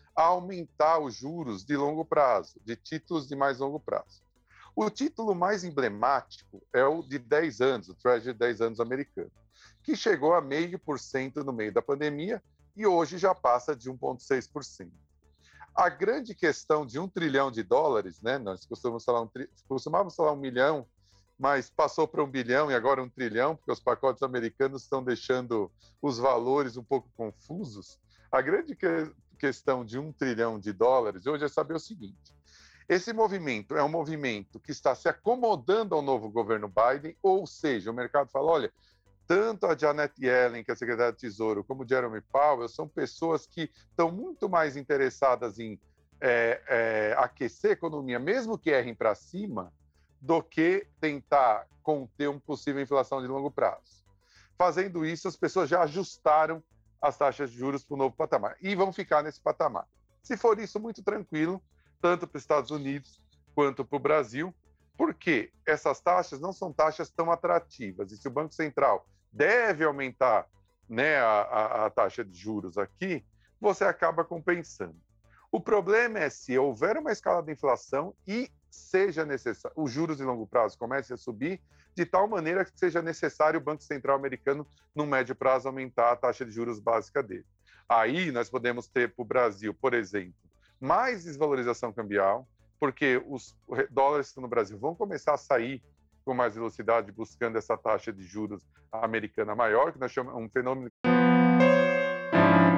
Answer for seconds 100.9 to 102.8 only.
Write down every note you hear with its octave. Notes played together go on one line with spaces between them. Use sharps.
F3 B3
C5 C#5
G#2 F3 C#4 D4 E4